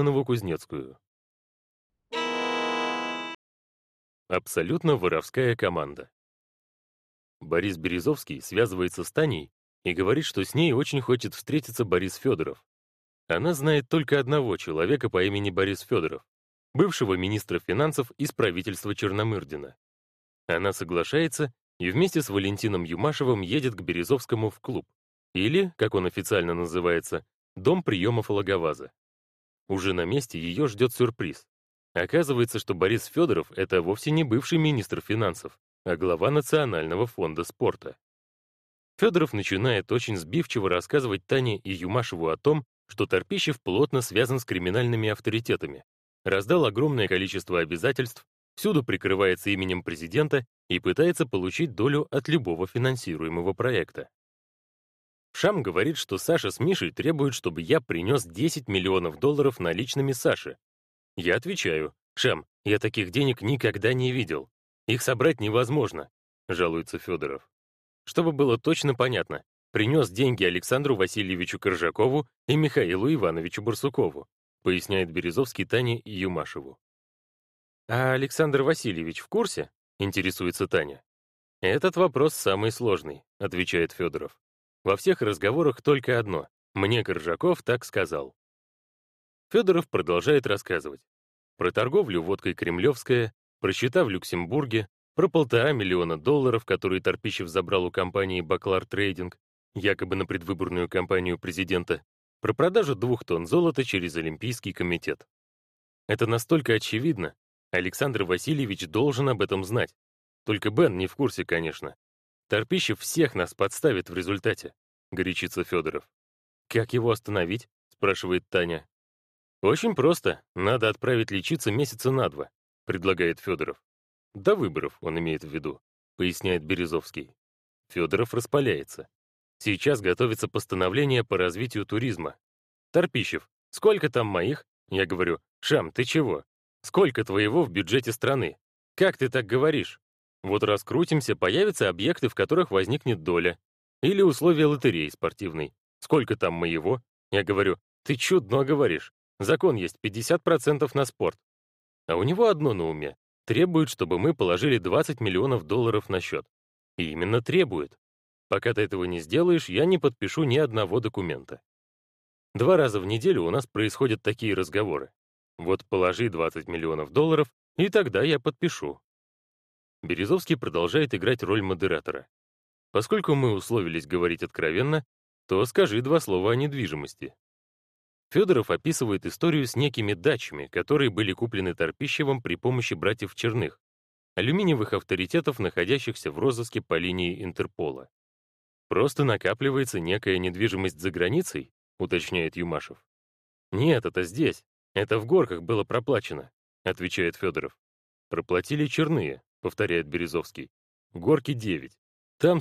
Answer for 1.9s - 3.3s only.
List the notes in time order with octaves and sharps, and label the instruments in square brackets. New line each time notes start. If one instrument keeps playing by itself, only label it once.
[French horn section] D#3 F3 B3 [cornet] G#3 [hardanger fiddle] E4 [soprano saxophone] A#4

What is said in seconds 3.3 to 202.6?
Абсолютно воровская команда. Борис Березовский связывается с Таней и говорит, что с ней очень хочет встретиться Борис Федоров. Она знает только одного человека по имени Борис Федоров, бывшего министра финансов из правительства Черномырдина. Она соглашается и вместе с Валентином Юмашевым едет к Березовскому в клуб, или, как он официально называется, дом приемов Логоваза. Уже на месте ее ждет сюрприз. Оказывается, что Борис Федоров— это вовсе не бывший министр финансов, а глава Национального фонда спорта. Федоров начинает очень сбивчиво рассказывать Тане и Юмашеву о том, что Торпищев плотно связан с криминальными авторитетами, раздал огромное количество обязательств, всюду прикрывается именем президента и пытается получить долю от любого финансируемого проекта. Шам говорит, что Саша с Мишей требуют, чтобы я принес 10 миллионов долларов наличными Саше. Я отвечаю, Шам, я таких денег никогда не видел. Их собрать невозможно, жалуется Федоров. Чтобы было точно понятно, принес деньги Александру Васильевичу Коржакову и Михаилу Ивановичу Барсукову, поясняет Березовский Тане Юмашеву. А Александр Васильевич в курсе? Интересуется Таня. Этот вопрос самый сложный, отвечает Федоров. Во всех разговорах только одно. Мне Коржаков так сказал. Федоров продолжает рассказывать. Про торговлю водкой «Кремлевская», про счета в Люксембурге, про полтора миллиона долларов, которые Торпищев забрал у компании «Баклар Трейдинг», якобы на предвыборную кампанию президента, про продажу двух тонн золота через Олимпийский комитет. Это настолько очевидно. Александр Васильевич должен об этом знать. Только Бен не в курсе, конечно. Торпищев всех нас подставит в результате, горячится Федоров. Как его остановить? спрашивает Таня. Очень просто. Надо отправить лечиться месяца на два предлагает Федоров. До выборов он имеет в виду, поясняет Березовский. Федоров распаляется. Сейчас готовится постановление по развитию туризма. Торпищев, сколько там моих? Я говорю, Шам, ты чего? Сколько твоего в бюджете страны? Как ты так говоришь? Вот раскрутимся, появятся объекты, в которых возникнет доля. Или условия лотереи спортивной. Сколько там моего? Я говорю, ты чудно говоришь. Закон есть 50% на спорт. А у него одно на уме. Требует, чтобы мы положили 20 миллионов долларов на счет. И именно требует. Пока ты этого не сделаешь, я не подпишу ни одного документа. Два раза в неделю у нас происходят такие разговоры. Вот положи 20 миллионов долларов, и тогда я подпишу. Березовский продолжает играть роль модератора. Поскольку мы условились говорить откровенно, то скажи два слова о недвижимости. Федоров описывает историю с некими дачами, которые были куплены Торпищевым при помощи братьев Черных, алюминиевых авторитетов, находящихся в розыске по линии Интерпола. «Просто накапливается некая недвижимость за границей?»— уточняет Юмашев. «Нет, это здесь. Это в горках было проплачено»,— отвечает Федоров. «Проплатили черные»,— повторяет Березовский. «Горки 9. Там